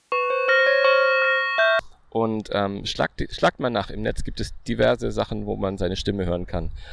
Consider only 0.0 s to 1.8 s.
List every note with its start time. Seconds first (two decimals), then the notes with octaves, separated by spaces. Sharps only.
0.12 B4 C#6
0.30 C5
0.48 C5 F6 A#6
0.59 C5
0.67 C#5
0.84 C5 C#6
1.22 F6 A#6
1.58 E5 G6